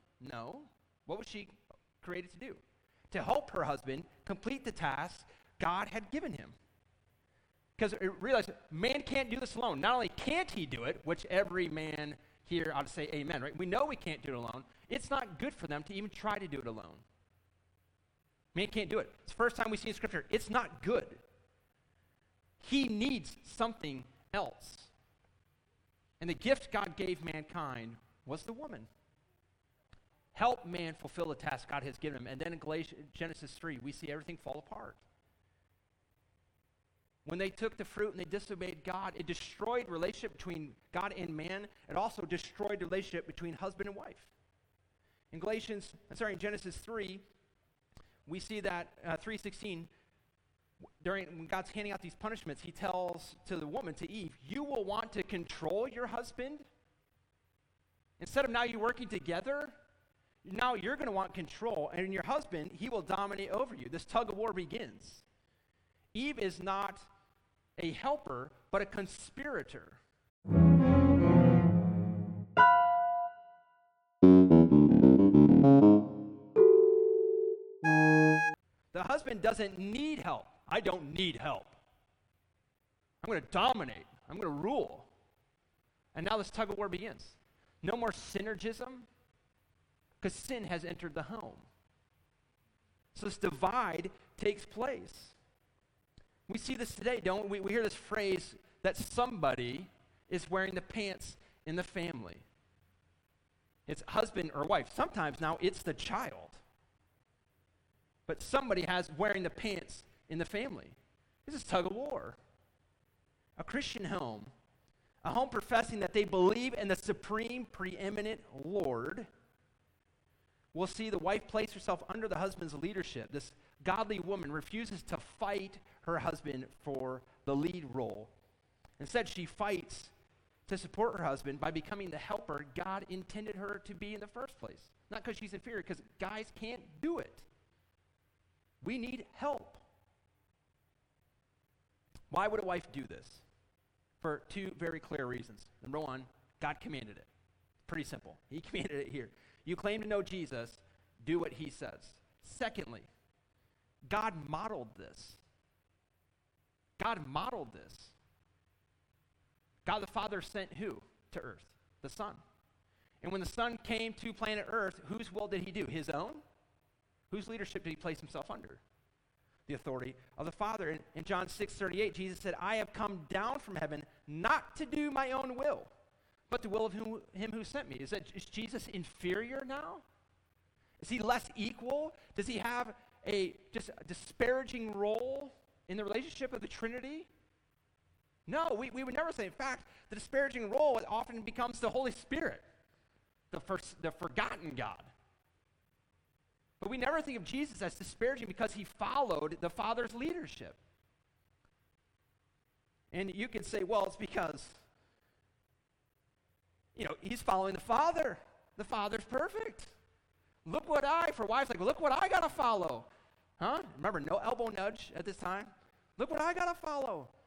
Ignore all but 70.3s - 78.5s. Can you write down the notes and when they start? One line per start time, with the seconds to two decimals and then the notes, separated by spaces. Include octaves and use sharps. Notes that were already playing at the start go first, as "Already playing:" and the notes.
70.49 E2 G2 C#4
70.82 F1 F2 C4 C#4
71.20 B2 E3 F3
71.66 G#2
72.57 F5 B5 F#6
74.22 F#2
74.50 E2
74.70 D2
74.88 D1
75.02 C2
75.18 G2
75.33 D2
75.48 D#1
75.63 C#3
75.81 G#2
76.56 F#4 G4 A4
77.84 D#3 G#5